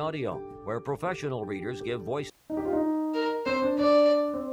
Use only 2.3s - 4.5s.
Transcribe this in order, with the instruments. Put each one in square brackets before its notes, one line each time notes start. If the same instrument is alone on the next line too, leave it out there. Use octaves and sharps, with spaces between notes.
[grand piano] D#4
G4
F4
D#4
[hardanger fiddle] A#4
[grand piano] C4 [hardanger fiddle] C5
[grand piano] D4
[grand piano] D4 [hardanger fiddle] D5
[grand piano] C4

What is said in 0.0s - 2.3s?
Audio, where professional readers give voice